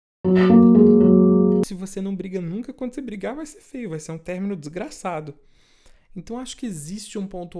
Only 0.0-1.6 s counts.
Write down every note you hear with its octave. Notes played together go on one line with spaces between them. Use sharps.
F#3
A#3
G#3
F#3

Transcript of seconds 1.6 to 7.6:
se você não briga nunca, quando você brigar vai ser feio, vai ser um término desgraçado. Então acho que existe um ponto